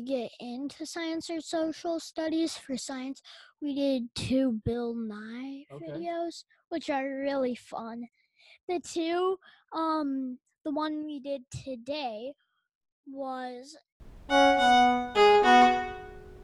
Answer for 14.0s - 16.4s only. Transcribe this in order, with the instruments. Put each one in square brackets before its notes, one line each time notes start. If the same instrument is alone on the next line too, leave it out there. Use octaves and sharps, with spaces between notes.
[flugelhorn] C#4 [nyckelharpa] F#5
[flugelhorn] B3 [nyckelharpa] F#5
[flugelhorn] G#3 [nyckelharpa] G#4
[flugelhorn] B3 [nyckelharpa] F#4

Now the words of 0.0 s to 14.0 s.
get into science or social studies for science. We did two Bill Nye Okay. videos, which are really fun. The two, um, the one we did today was